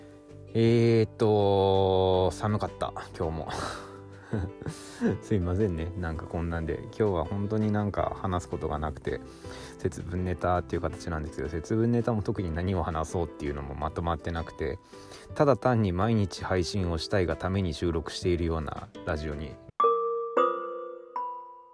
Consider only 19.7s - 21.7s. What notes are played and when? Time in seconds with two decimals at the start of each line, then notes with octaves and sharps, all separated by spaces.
19.80 A#4 D6
20.37 F4 B4 C5 D6 D#6
21.16 B5